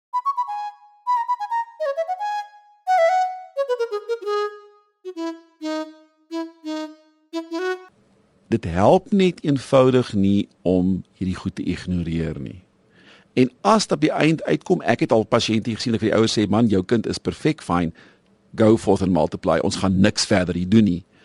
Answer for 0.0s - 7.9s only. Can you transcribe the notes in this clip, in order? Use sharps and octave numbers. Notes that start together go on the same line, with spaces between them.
B5
C#6
B5
G#5
B5
A#5
B5
G#5
A#5
D#5
C#5
E5
F#5
G#5
F#5
E5
F#5
C#5
B4
A#4
G#4
A#4
F#4
G#4
F#4
E4
D#4
E4
D#4
E4
E4
F#4